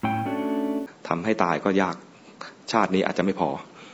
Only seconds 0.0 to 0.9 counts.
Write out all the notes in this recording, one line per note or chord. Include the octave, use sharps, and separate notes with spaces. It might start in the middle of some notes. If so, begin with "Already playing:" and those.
A2 C#4 G5
A3 C#4 D4 F#4